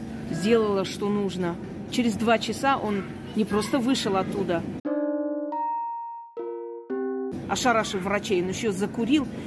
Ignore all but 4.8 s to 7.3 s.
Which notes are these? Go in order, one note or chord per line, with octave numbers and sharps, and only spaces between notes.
D4 D#4 C5 D5
A#5
F4 A#4
C4 G4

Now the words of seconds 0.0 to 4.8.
сделала, что нужно. Через два часа он не просто вышел оттуда,